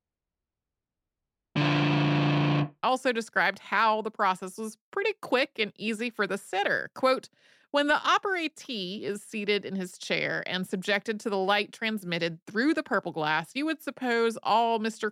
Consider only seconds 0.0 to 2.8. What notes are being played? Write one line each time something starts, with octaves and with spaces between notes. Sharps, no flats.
D3 F3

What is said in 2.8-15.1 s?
also described how the process was pretty quick and easy for the sitter. Quote, When the operatee is seated in his chair and subjected to the light transmitted through the purple glass, you would suppose all Mr.